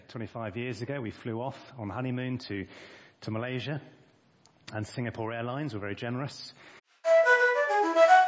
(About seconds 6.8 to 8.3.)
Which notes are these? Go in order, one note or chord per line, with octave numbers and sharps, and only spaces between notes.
E5
B4
B4
D5
G#4
E4
E5
F#5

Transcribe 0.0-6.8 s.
25 years ago, we flew off on honeymoon to, to Malaysia and Singapore Airlines were very generous